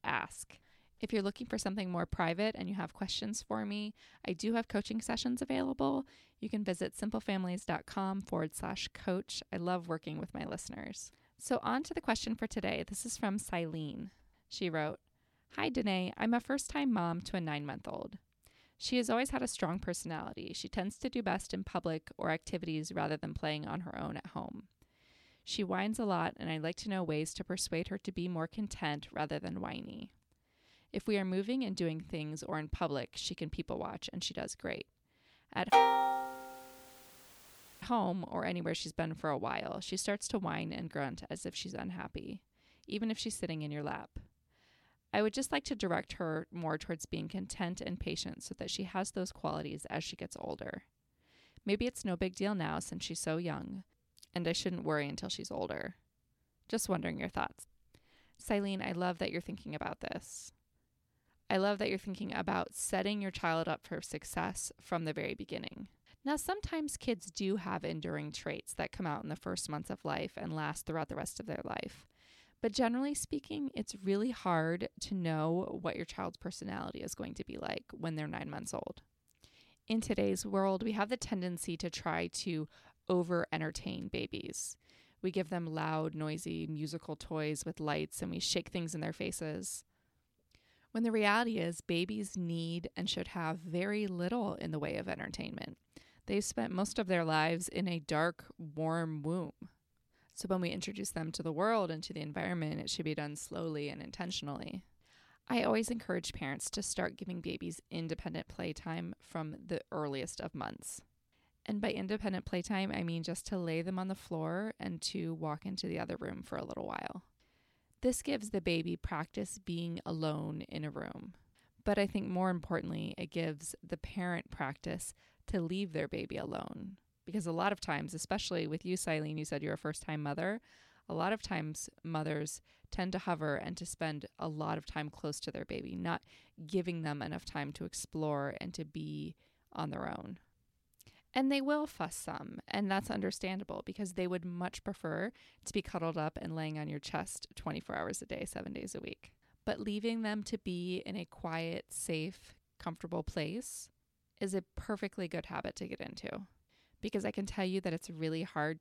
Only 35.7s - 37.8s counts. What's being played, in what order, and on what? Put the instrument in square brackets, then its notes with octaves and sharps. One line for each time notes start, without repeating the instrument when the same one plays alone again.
[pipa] C4 G4 A#4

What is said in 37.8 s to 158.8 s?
home or anywhere she's been for a while, she starts to whine and grunt as if she's unhappy, even if she's sitting in your lap. I would just like to direct her more towards being content and patient so that she has those qualities as she gets older. Maybe it's no big deal now since she's so young, and I shouldn't worry until she's older. Just wondering your thoughts. Silene, I love that you're thinking about this. I love that you're thinking about setting your child up for success from the very beginning. Now, sometimes kids do have enduring traits that come out in the first months of life and last throughout the rest of their life. But generally speaking, it's really hard to know what your child's personality is going to be like when they're nine months old. In today's world, we have the tendency to try to over entertain babies. We give them loud, noisy, musical toys with lights and we shake things in their faces. When the reality is, babies need and should have very little in the way of entertainment. They've spent most of their lives in a dark, warm womb. So when we introduce them to the world and to the environment, it should be done slowly and intentionally. I always encourage parents to start giving babies independent playtime from the earliest of months. And by independent playtime, I mean just to lay them on the floor and to walk into the other room for a little while. This gives the baby practice being alone in a room. But I think more importantly, it gives the parent practice to leave their baby alone because a lot of times, especially with you, Silene, you said you're a first time mother. A lot of times, mothers tend to hover and to spend a lot of time close to their baby, not giving them enough time to explore and to be on their own. And they will fuss some, and that's understandable because they would much prefer to be cuddled up and laying on your chest 24 hours a day, seven days a week. But leaving them to be in a quiet, safe, comfortable place is a perfectly good habit to get into because I can tell you that it's really hard